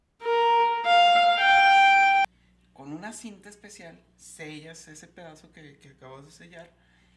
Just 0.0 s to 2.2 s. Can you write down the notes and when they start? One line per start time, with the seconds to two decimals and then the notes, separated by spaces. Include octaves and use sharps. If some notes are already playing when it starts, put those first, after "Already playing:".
0.22 A#4
0.86 F5
1.39 G5